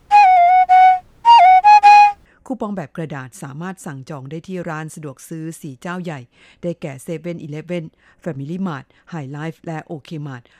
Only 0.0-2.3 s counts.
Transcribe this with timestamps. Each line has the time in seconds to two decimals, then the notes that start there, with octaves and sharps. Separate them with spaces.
0.12 G#5
0.24 F#5
0.37 F5
0.49 F#5
0.69 F#5
1.26 A#5
1.39 F5
1.45 F#5
1.64 G#5
1.83 G#5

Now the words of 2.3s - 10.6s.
คูปองแบบกระดาษสามารถสั่งจองได้ที่ร้านสะดวกซื้อ 4 เจ้าใหญ่ ได้แก่7 e เ e ่ e อ Family Mart High Life และ OK Mart